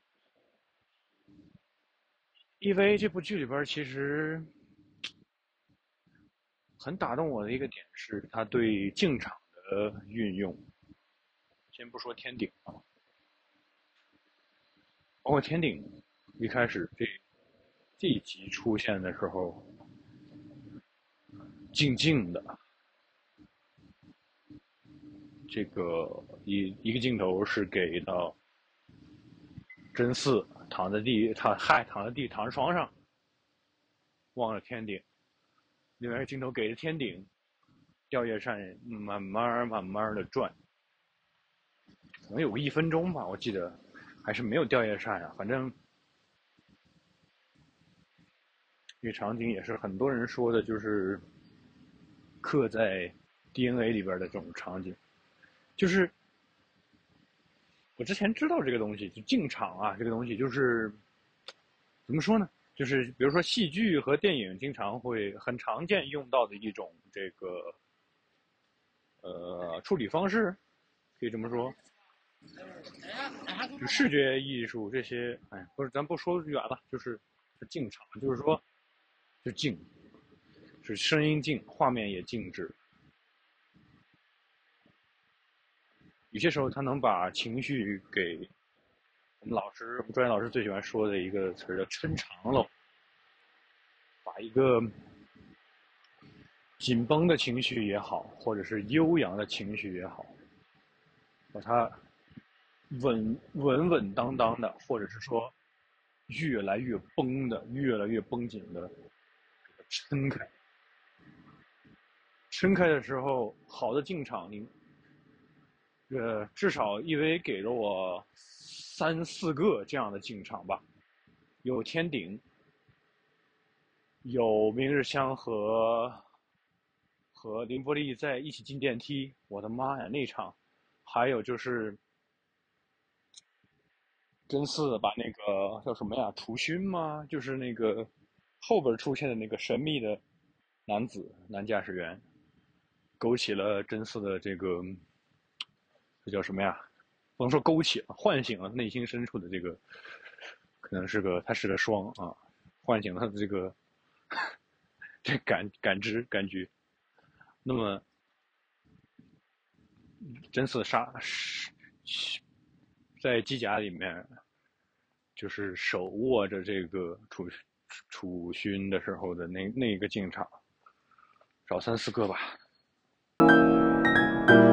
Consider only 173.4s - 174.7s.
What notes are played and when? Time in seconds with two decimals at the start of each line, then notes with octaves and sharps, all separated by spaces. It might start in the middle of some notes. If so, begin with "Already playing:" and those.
Already playing: E3 A#3 C#4 E4 G#5 E6
173.49 G6
174.05 A#6
174.16 G#6
174.48 A#2 G3 A#3 E4 G6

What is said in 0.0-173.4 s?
EVA 这部剧里边其实 很打动我的一个点是，他对镜场的运用。先不说天顶啊。包括天顶一开始这这一集出现的时候，静静的，这个一一个镜头是给到真嗣躺在地，他嗨躺在地躺在床上，望着天顶；另外一个镜头给着天顶，吊叶扇慢慢慢慢的转，可能有个一分钟吧，我记得。还是没有吊叶扇呀，反正这个场景也是很多人说的，就是刻在 DNA 里边的这种场景。就是我之前知道这个东西，就进场啊，这个东西就是怎么说呢？就是比如说戏剧和电影经常会很常见用到的一种这个呃处理方式，可以这么说。就视觉艺术这些，哎，不是，咱不说远了，就是进场，就是说，就静，是声音静，画面也静止。有些时候，他能把情绪给我们老师、我们专业老师最喜欢说的一个词儿叫抻长了，把一个紧绷的情绪也好，或者是悠扬的情绪也好，把它。稳稳稳当当的，或者是说越来越绷的、越来越绷紧的撑开。撑开的时候，好的进场，你 呃至少 EV 给了我三四个这样的进场吧，有天顶，有明日香和和林波利在一起进电梯，我的妈呀那场，还有就是真嗣把那个叫什么呀楚勋吗？就是那个后边出现的那个神秘的男子男驾驶员。勾起了真嗣的这个，这叫什么呀？不能说勾起了，唤醒了内心深处的这个，可能是个他是个双啊，唤醒了他的这个这感感知感觉。那么，真嗣杀在机甲里面，就是手握着这个楚楚勋的时候的那那个进场，找三四个吧。